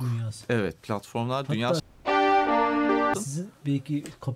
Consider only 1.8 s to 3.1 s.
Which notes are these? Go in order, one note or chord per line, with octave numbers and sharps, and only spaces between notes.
D4 G4
A#3 D4
G4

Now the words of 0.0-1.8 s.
Dünyası. Evet platformlar Hatta dünyası.